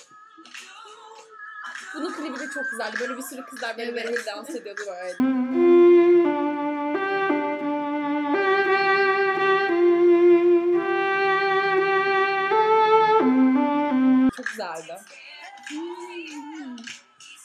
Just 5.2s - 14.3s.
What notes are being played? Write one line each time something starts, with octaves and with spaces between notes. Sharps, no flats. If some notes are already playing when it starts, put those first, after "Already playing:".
Already playing: C4
F4
D4
G4
D4
D4
G4
G4
G4
F4
G4
G4
A4
C4
D4
C4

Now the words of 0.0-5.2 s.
Bunun klibi de çok güzeldi. Böyle bir sürü kızlar böyle Evet. böyle dans ediyordu böyle.